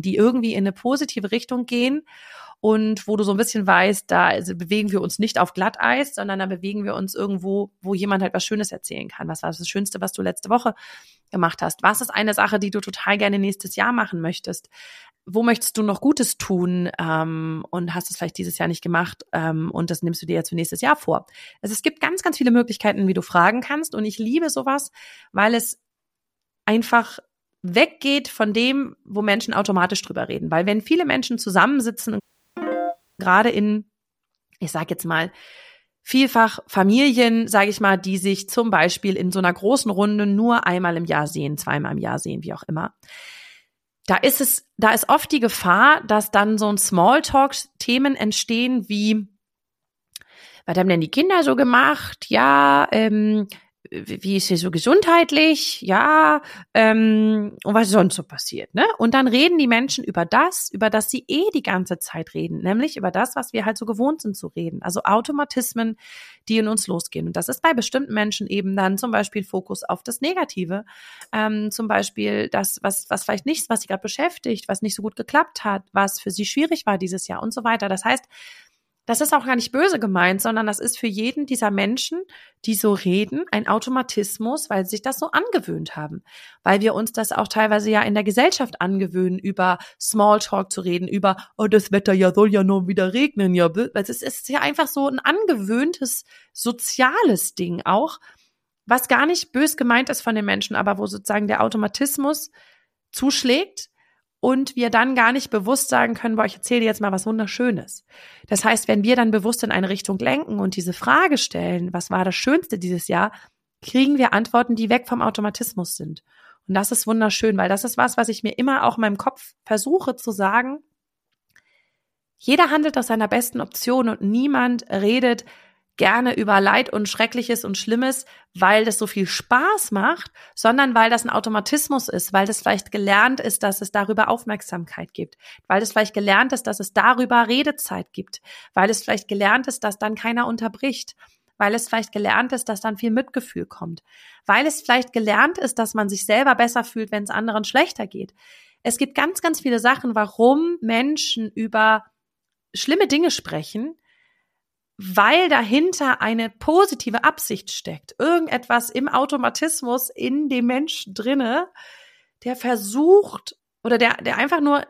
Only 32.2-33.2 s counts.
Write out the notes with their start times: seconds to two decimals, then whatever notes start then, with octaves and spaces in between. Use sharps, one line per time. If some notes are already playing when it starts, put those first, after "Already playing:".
32.57 F4
32.62 D#4
32.67 C5
32.71 F5